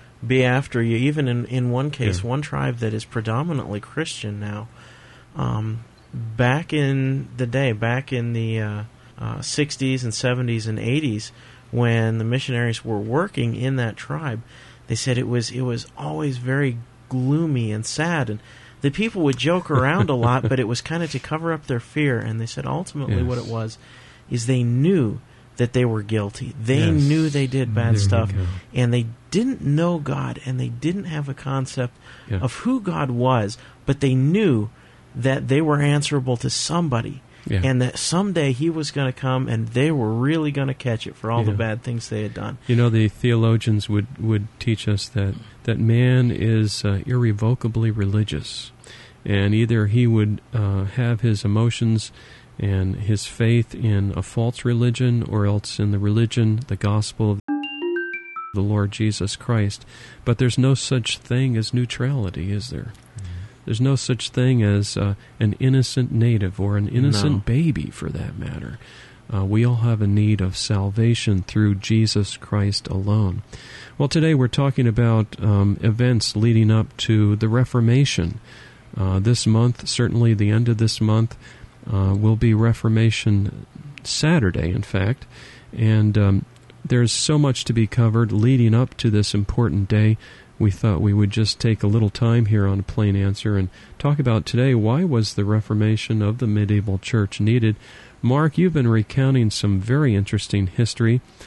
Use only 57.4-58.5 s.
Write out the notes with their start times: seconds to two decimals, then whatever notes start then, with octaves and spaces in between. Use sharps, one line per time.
57.48 D4
57.63 F7
57.82 F4
57.96 G6
58.13 D7
58.36 E6